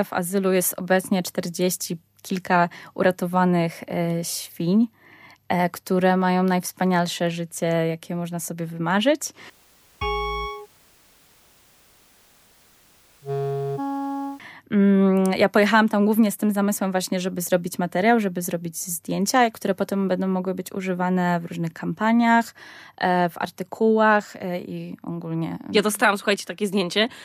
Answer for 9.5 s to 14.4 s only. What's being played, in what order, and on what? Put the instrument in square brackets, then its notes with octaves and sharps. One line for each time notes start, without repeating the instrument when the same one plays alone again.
[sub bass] A1 [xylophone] G#4 G#5 [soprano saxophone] C#6
[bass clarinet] C#3
C#4